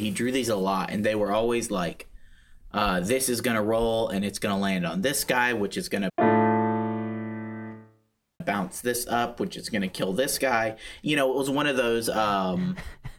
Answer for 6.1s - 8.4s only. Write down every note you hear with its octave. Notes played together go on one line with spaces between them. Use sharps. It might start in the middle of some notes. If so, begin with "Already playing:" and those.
A2 A3 D4 F4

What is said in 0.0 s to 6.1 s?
He drew these a lot and they were always like uh, this is gonna roll and it's gonna land on this guy, which is gonna